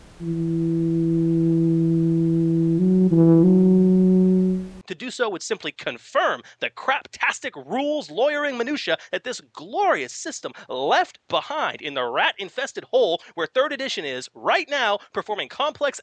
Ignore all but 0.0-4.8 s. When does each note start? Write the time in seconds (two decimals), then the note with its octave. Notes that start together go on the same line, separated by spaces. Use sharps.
0.21 E3
2.79 F#3
3.11 E3
3.44 F#3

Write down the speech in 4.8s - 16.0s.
To do so would simply confirm the craptastic rules lawyering minutia that this glorious system left behind in the rat infested hole where third edition is right now performing complex